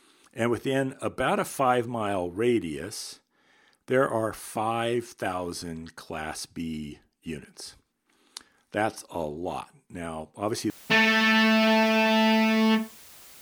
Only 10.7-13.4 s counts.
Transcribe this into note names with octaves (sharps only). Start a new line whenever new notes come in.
A3 A4